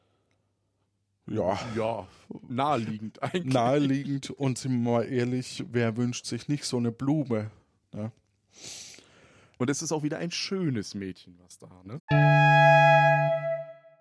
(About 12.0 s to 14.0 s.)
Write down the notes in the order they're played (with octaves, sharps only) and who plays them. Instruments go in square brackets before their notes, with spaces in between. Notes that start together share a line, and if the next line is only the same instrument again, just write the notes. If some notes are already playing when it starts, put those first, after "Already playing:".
[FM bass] D3 [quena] E5 [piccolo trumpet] G#5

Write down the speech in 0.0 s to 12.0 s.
Ja. Ja, naheliegend eigentlich. Naheliegend und sind wir mal ehrlich, wer wünscht sich nicht so eine Blume? Ne? Und es ist auch wieder ein schönes Mädchen, was da, ne?